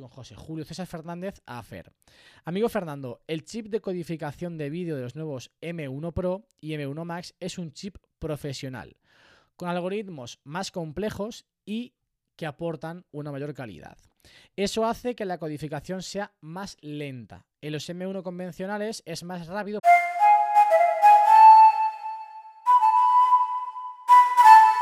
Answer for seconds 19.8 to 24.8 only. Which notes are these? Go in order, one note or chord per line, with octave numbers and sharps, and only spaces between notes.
F5
G#5
G#5
E5
F5
G#5
A5
B5
A5
B5
B5
B5
A5